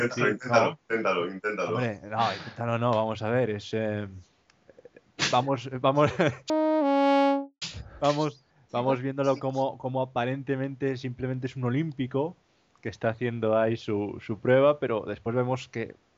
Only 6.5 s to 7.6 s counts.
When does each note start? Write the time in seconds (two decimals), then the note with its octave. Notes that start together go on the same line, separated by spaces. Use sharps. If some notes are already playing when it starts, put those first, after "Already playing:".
Already playing: D#4
6.82 C#4